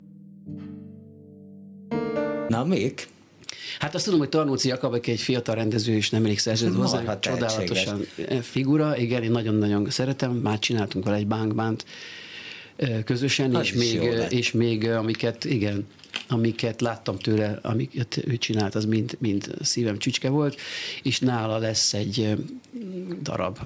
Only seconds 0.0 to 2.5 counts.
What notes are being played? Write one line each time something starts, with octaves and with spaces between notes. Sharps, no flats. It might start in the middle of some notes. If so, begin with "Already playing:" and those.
Already playing: G2 D#3
G2 D3 A3
D3 A3 A#3 D#4
D4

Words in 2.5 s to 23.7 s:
Na, még? Hát azt tudom, hogy Tarnóci Jakab, aki egy fiatal rendező, és nemrég szerződött hozzá, csodálatosan figura. Igen, én nagyon-nagyon szeretem, már csináltunk vele egy bánkbánt közösen, és még, és még amiket, igen, amiket láttam tőle, amiket ő csinált, az mind, mind szívem csücske volt, és nála lesz egy darab.